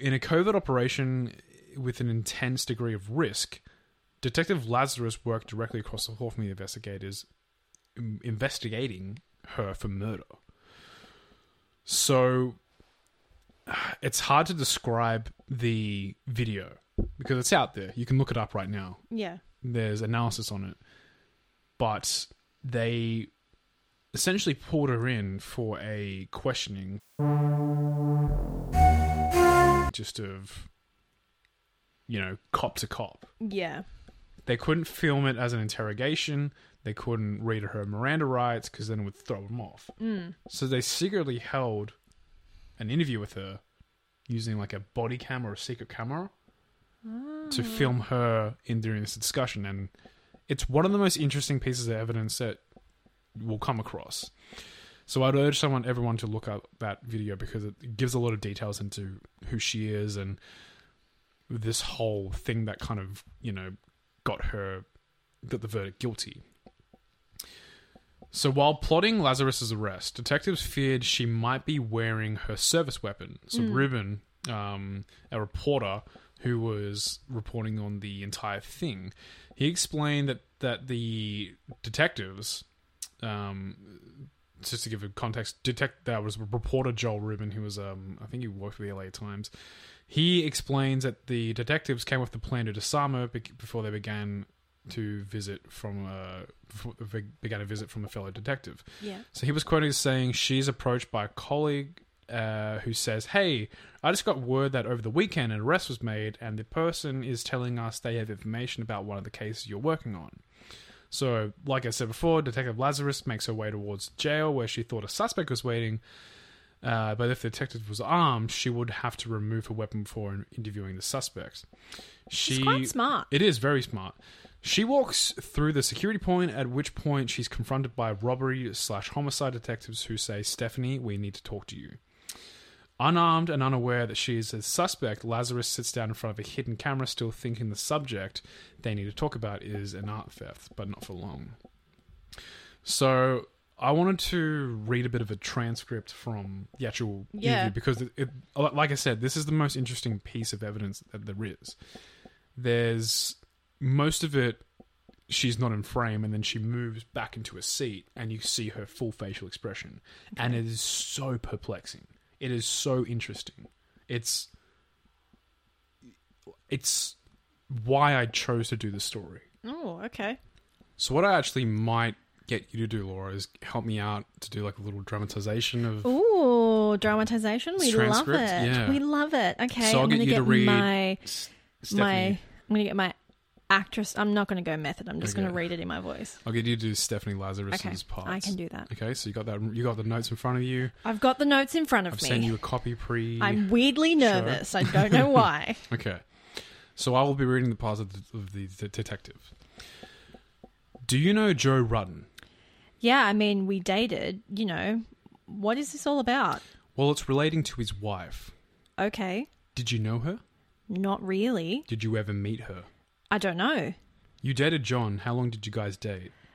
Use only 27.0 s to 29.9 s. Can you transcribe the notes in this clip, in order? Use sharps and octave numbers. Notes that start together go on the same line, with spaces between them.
D3
F1
D#2 F#5
C#2 F4